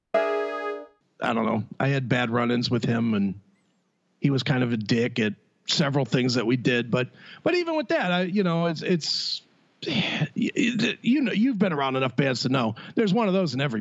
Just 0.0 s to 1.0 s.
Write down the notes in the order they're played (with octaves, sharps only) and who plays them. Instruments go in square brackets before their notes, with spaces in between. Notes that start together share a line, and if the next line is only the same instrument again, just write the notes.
[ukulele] D4 A#4 E5 [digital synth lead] G#4